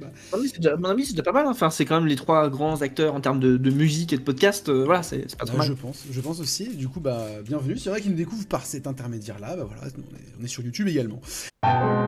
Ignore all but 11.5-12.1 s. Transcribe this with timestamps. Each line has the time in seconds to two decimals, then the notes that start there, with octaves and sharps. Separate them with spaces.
11.63 B2 G5 A5
11.81 G#3 C4